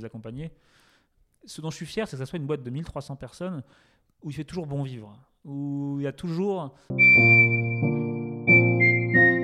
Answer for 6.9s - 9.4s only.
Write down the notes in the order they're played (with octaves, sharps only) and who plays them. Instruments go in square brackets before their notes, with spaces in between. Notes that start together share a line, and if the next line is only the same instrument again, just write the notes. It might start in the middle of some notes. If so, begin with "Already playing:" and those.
Already playing: [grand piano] C3 G3 C4 F4
[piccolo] D7
[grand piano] A#2 A#3 F4
D3 A#3 D4 F4
[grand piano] A#2 F3 C4 [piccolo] D7
[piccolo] C7
[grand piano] F3 C4 F4 [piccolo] A#6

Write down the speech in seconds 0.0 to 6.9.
accompagner. Ce dont je suis fier, c'est que ça soit une boîte de 1300 personnes où il fait toujours bon vivre, où il y a toujours